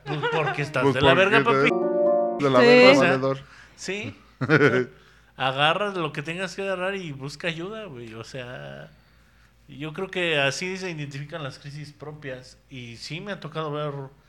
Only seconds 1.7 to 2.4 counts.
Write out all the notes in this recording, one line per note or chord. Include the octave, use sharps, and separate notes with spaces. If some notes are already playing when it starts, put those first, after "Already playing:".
Already playing: F3 F#3 A#3 D6
D4
F4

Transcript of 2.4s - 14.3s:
de la verga. Sí. Agarra lo que tengas que agarrar y busca ayuda, güey. O sea, yo creo que así se identifican las crisis propias. Y sí me ha tocado ver